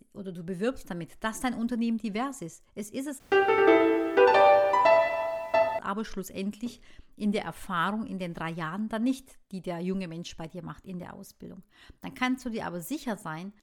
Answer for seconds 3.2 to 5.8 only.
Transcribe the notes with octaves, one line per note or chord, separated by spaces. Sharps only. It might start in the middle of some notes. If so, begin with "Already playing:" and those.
G4
A4
G4
E4 A4
G4 B4
A5
D5 G5
B5
E5 A5
E5 A5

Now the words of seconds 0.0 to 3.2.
oder du bewirbst damit, dass dein Unternehmen divers ist. Es ist es